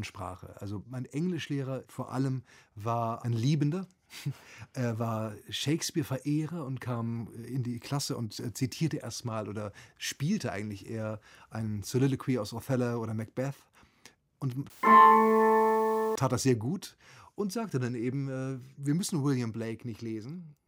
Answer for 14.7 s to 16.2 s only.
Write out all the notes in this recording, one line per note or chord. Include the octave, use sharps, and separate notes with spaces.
A3 A4 C6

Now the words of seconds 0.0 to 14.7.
Sprache. Also mein Englischlehrer vor allem war ein Liebender. Er war Shakespeare-Verehrer und kam in die Klasse und zitierte erstmal oder spielte eigentlich eher ein Soliloquy aus Othello oder Macbeth und